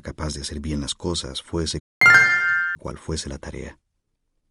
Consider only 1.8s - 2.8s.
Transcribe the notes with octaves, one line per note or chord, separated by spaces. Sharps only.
F6 G6 A6 C7